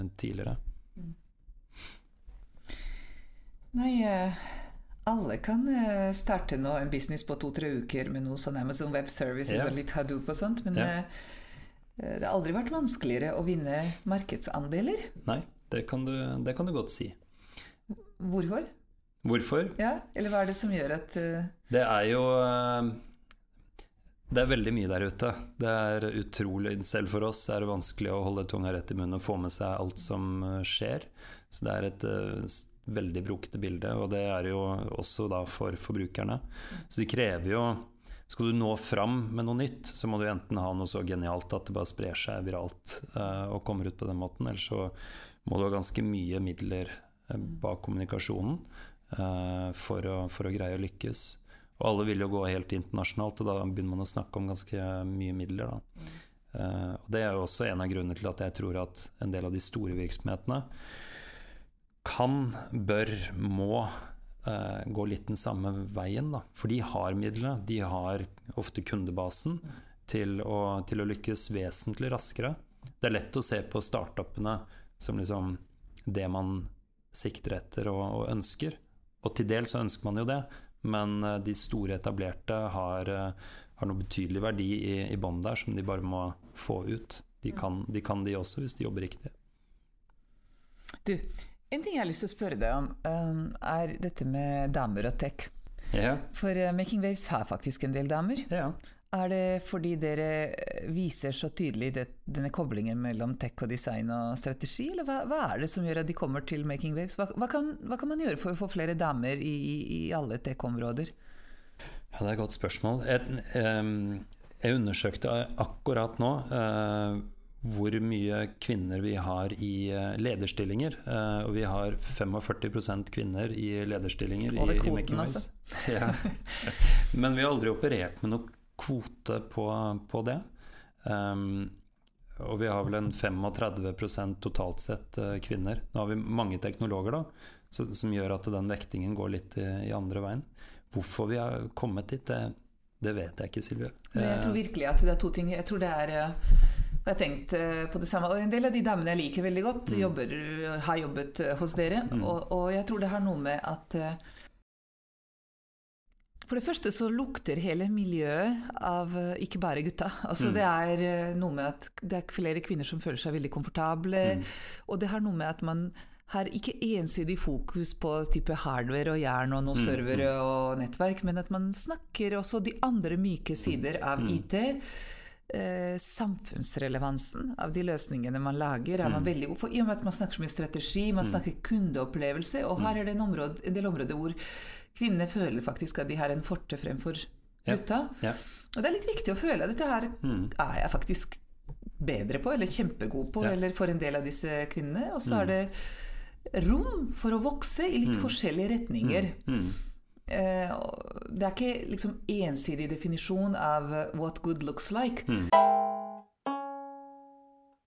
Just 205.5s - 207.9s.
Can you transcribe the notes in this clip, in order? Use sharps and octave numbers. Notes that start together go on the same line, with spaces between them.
G#3 A#4 E5 G5 B5
C#4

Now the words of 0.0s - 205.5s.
tidligere. Nei, eh, alle kan eh, starte nå en business på to-tre uker med noe sånn Amazon Web Services Ja. og litt Hadoop og sånt, men Ja. eh, det har aldri vært vanskeligere å vinne markedsandeler. Nei, det kan du, det kan du godt si. Hvorfor? Hvorfor? Ja, eller hva er det som gjør at uh... Det er jo eh, Det er veldig mye der ute. Det er utrolig Selv for oss er det vanskelig å holde tunga rett i munnen og få med seg alt som eh, skjer. Så det er et uh, veldig brokete bilde, og det er jo også da for forbrukerne. Så det krever jo skal du nå fram med noe nytt, så må du enten ha noe så genialt at det bare sprer seg viralt og kommer ut på den måten, eller så må du ha ganske mye midler bak kommunikasjonen for, å, for å greie å lykkes. Og alle vil jo gå helt internasjonalt, og da begynner man å snakke om ganske mye midler. Da. Eh, og det er jo også en av grunnene til at jeg tror at en del av de store virksomhetene kan, bør, må eh, gå litt den samme veien. Da. For de har midlene, de har ofte kundebasen til å, til å lykkes vesentlig raskere. Det er lett å se på startupene som liksom det man sikter etter og, og ønsker. Og til dels så ønsker man jo det, men eh, de store etablerte har, eh, har noe betydelig verdi i, i bånn der som de bare må få ut. De kan, de kan de også hvis de jobber riktig. Du, en ting jeg har lyst til å spørre deg om, um, er dette med damer og tech. Ja, For eh, Making Waves har faktisk en del damer. ja. Er det fordi dere eh, viser så tydelig det, denne koblingen mellom tech og design og strategi, eller hva, hva er det som gjør at de kommer til Making Waves? Hva, hva, kan, hva kan man gjøre for å få flere damer i, i, alle tech-områder? Ja, det er et godt spørsmål. Jeg, jeg undersøkte akkurat nå eh, hvor mye kvinner vi har i eh, lederstillinger. Og vi har 45% kvinner i lederstillinger Over i, i Making altså. Waves. Ja. Men vi har aldri operert med noe kvote på, på det. Um, og vi har vel en 35% totalt sett eh, kvinner. Nå har vi mange teknologer, da, så, som gjør at den vektingen går litt i, i andre veien. Hvorfor vi har kommet dit, det, det vet jeg ikke, Silje. Jeg tror virkelig at det er to ting. Jeg tror det er eh, jeg har tenkt eh, på det samme. Og en del av de damene jeg liker veldig godt, jobber, har jobbet eh, hos dere. Og, og jeg tror det har noe med at eh, For det første så lukter hele miljøet av eh, ikke bare gutta. Altså Det er eh, noe med at det er flere kvinner som føler seg veldig komfortable. Og det har noe med at man har ikke ensidig fokus på type hardware og jern og noen servere og nettverk, men at man snakker også de andre myke sider av IT. Eh, samfunnsrelevansen av de løsningene man lager, er man veldig god for. I og med at man snakker så mye strategi, man snakker kundeopplevelse, og her er det en, område, en del områder hvor kvinnene føler faktisk at de har en forte fremfor Ja. gutta. Ja. Og det er litt viktig å føle at dette her er jeg faktisk bedre på, eller kjempegod på, Ja. eller for en del av disse kvinnene. Og så er det rom for å vokse i litt forskjellige retninger. Mm. Det er ikke liksom ensidig definisjon av eh, what good looks like.